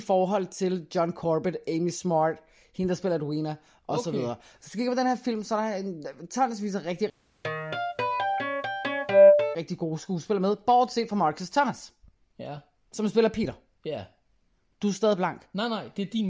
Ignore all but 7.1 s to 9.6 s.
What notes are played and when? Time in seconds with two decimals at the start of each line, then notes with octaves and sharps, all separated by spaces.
7.45 D#3
7.72 F5
7.99 B4
8.20 G5
8.40 C#4
8.64 G5
8.85 C#4
9.09 G3
9.39 A4